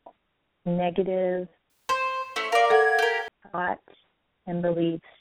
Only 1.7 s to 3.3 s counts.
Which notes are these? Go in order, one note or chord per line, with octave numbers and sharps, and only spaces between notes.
C5 C6
A3 C#4 E4
A#4 D5 F5
A4 F5 F#5 G#6
G4 A#4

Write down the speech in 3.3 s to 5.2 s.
thoughts and beliefs